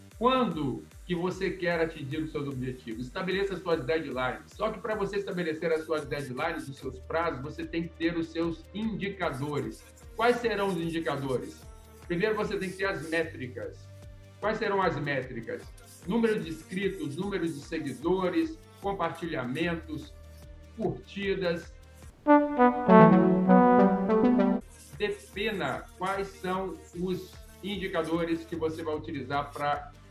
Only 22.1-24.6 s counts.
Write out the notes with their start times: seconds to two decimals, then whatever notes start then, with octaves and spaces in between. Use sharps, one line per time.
22.27 D4
22.58 B3
22.88 F#3 A3
23.00 E3
23.11 F#3
23.48 F#3 B3
23.78 G3
24.09 A3
24.23 B3
24.39 G3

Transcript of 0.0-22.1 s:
Quando que você quer atingir os seus objetivos? Estabeleça suas deadlines. Só que para você estabelecer as suas deadlines, os seus prazos, você tem que ter os seus indicadores. Quais serão os indicadores? Primeiro você tem que ter as métricas. Quais serão as métricas? Número de inscritos, número de seguidores, compartilhamentos, curtidas.